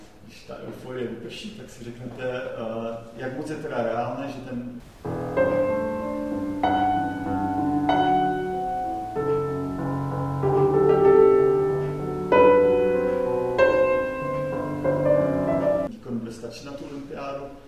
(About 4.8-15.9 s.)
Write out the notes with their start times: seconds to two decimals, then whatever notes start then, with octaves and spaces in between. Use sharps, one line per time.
5.05 E1
5.37 G2 C5
5.68 A3
5.99 D4
6.31 G2
6.63 G2 F#5
6.94 A1
7.26 G2
7.58 D3
7.89 F#3 F#5
8.22 F#3
8.53 C4
8.84 A2
9.16 F#1 A4
9.47 F#2
9.78 F#1
10.11 F#1
10.43 D2 G4
10.57 G4
10.73 F#3 A4
10.89 G4
11.05 C3 A4
11.38 D2
11.69 G1
12.00 F#3
12.32 G2 B4
12.63 F#3
12.94 C4
13.26 B2
13.57 C4 C5
13.90 C4
14.21 G1
14.52 G1
14.84 G1 C5
15.05 D5
15.16 F#2
15.47 A1 E5
15.62 D5